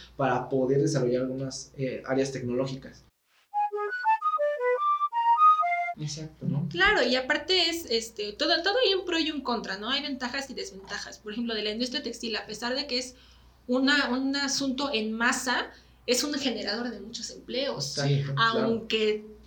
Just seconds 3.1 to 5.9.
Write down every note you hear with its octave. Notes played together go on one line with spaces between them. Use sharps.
G#5
G#4
F#6
A5
D#6
D5
B4
D6
A#5
D#6
F5